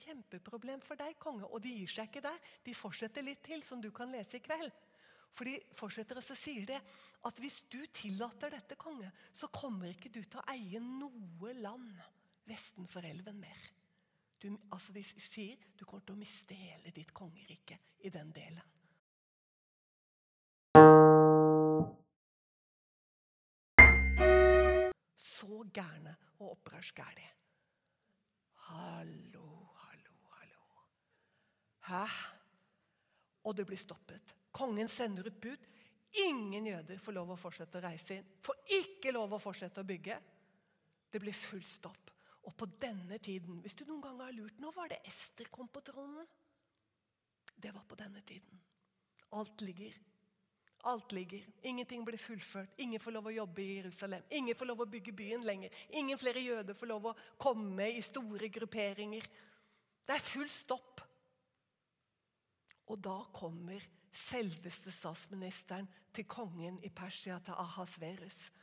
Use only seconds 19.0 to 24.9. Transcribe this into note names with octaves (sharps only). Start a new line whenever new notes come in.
D#3
C2 C7
F#4 D#5